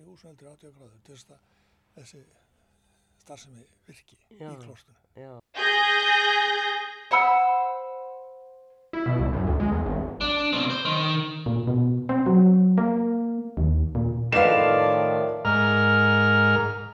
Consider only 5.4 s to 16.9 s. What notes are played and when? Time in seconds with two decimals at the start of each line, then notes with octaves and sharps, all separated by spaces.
5.57 G#4 G6 A#6
7.11 C5 F#5 B5 E6
8.93 E4
9.06 B2
9.19 C2
9.33 F#2
9.46 D2
9.60 G#3
9.72 E2
9.86 G#1
10.21 D4
10.53 B2 C4
10.70 C5
10.85 D#3
11.46 A#2
11.67 B2
12.09 C4
12.26 F#3
12.78 A#3
13.57 D#2
13.95 A#2
14.32 A2 D#3 F3 A#4 B4 D5 F5 E7
15.45 G#2 A#4 F6